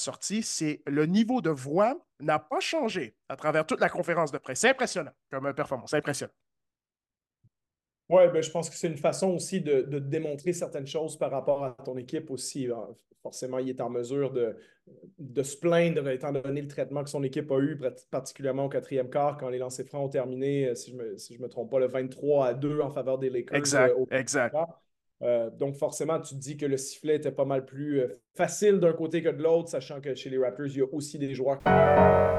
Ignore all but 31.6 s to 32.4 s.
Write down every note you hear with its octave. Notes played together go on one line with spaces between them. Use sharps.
F#2 C#3 F#3 F#5
E5
D5
F#2 C#3 F#3 D#5